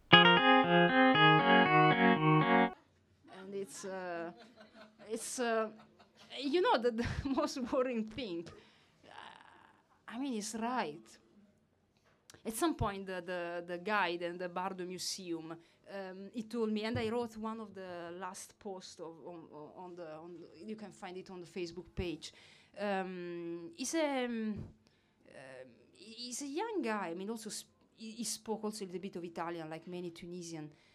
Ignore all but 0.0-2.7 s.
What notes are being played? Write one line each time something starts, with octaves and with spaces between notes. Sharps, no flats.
F3 G#4
A#4
C4 G#4
F3
C4
D#3 G#4
F#3 A#3 C#4
D#3 F#4
F#3 A#3 C#4
D#3
F#3 A#3 C#4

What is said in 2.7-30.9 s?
And it's, uh, it's you know, the, the most worrying thing. Uh, I mean, it's right. At some point, the, the, the guide and the Bardo Museum um, he told me, and I wrote one of the last posts of, on, on, the, on the, you can find it on the Facebook page. Um, he's a um, uh, he's a young guy. I mean, also sp- he, spoke also a little bit of Italian, like many Tunisian,